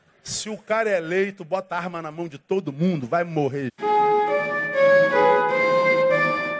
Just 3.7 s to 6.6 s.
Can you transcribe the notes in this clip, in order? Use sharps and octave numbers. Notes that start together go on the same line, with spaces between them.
G#4
D5
C#5
G#4 B4
C5
D5